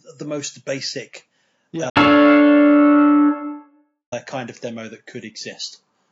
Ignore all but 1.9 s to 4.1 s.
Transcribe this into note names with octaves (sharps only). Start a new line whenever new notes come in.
D4 A4 C#5 F5